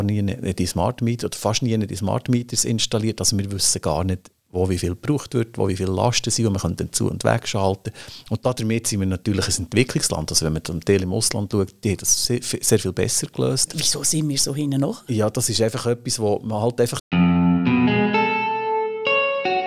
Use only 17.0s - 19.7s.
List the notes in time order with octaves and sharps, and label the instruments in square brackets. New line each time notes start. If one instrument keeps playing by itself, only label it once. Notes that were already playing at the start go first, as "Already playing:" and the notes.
[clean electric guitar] F2
B2
G#3
A4
C#5
F#4